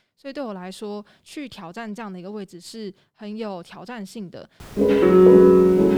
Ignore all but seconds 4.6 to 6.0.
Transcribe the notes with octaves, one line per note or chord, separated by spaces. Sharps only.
G#3 C#4 G#4 B4
F#3
G#3 C#4 G#4 B4
G#3 C#4 E4 A4